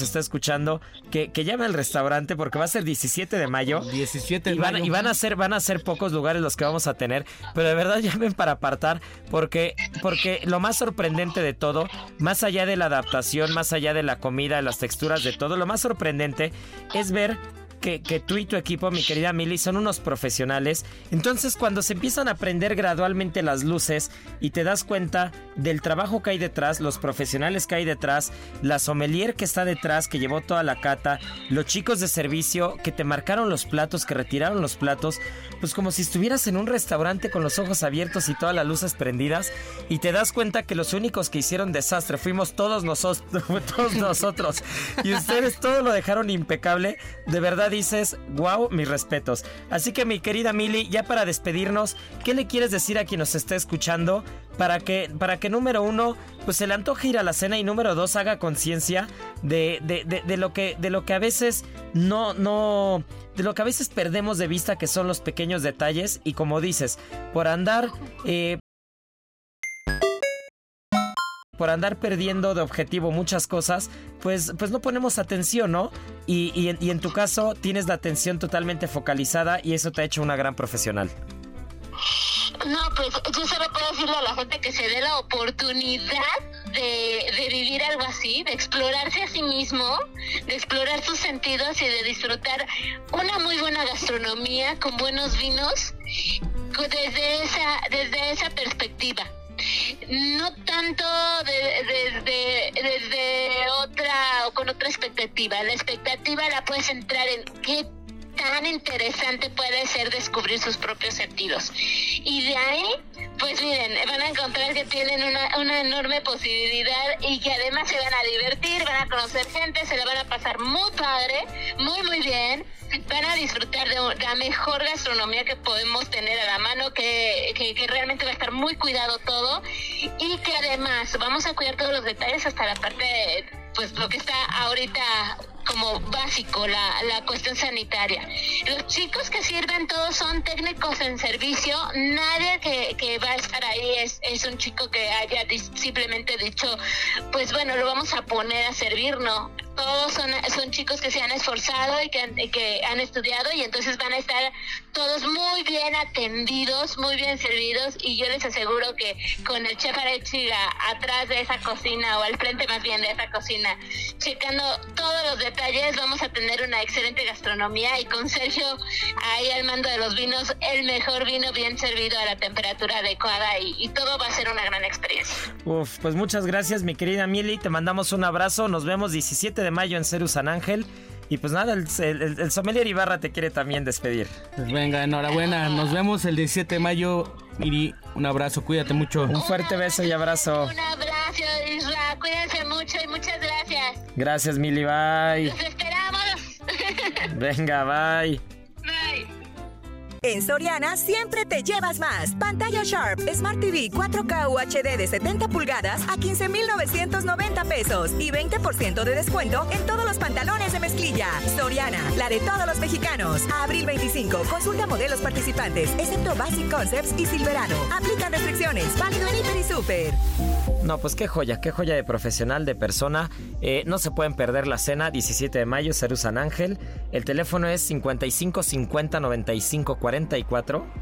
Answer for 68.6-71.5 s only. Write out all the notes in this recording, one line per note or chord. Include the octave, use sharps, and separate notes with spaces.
C7
G1 G#6
G4 E5
C#5 C#7
G#3 F#5 E6
C6 F6